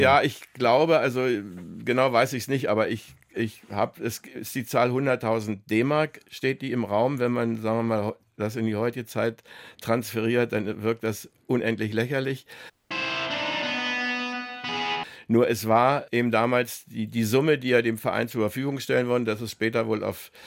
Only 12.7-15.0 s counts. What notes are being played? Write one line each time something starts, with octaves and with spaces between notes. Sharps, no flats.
E4 C5
D4 D#4
B3
B3 G#4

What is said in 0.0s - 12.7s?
Ja, ich glaube, also genau weiß ich es nicht, aber ich ich habe es ist die Zahl 100.000 D-Mark steht die im Raum, wenn man sagen wir mal das in die heutige Zeit transferiert, dann wirkt das unendlich lächerlich.